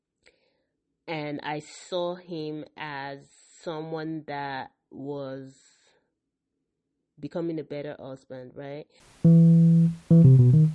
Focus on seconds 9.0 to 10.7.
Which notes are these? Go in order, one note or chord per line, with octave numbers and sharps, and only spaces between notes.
E3
E3
C3
B2
D#3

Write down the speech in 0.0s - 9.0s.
And I saw him as someone that was becoming a better husband, right?